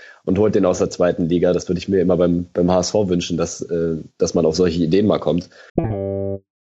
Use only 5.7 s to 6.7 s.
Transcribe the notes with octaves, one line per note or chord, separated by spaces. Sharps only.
E3
A2
G2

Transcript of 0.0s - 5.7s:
und holt den aus der zweiten Liga. Das würde ich mir immer beim, beim HSV wünschen, dass, äh, dass man auf solche Ideen mal kommt.